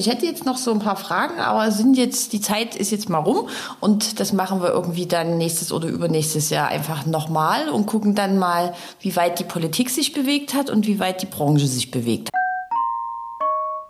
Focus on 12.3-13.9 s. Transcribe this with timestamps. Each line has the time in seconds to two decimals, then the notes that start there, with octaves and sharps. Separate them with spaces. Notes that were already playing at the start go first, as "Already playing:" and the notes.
12.34 F#5 G6
12.71 A#5 C6
13.40 D#5 C#6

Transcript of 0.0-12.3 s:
Ich hätte jetzt noch so ein paar Fragen, aber sind jetzt, die Zeit ist jetzt mal rum und das machen wir irgendwie dann nächstes oder übernächstes Jahr einfach nochmal und gucken dann mal, wie weit die Politik sich bewegt hat und wie weit die Branche sich bewegt